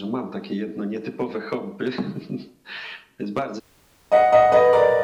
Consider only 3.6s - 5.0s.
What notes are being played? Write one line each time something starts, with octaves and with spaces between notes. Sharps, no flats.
D#5 F#5
D#5 F#5
B4 D#5
A#4 D5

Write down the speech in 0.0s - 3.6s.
że mam takie jedno nietypowe hobby. jest bardzo